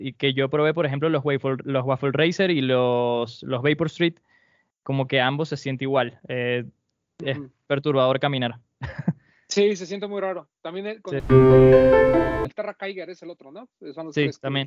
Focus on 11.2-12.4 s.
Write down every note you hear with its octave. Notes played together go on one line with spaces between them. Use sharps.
C3
C4
C5
A4
E4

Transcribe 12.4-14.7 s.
el Terra Kiger es el otro, ¿no? Son los Sí, tres también.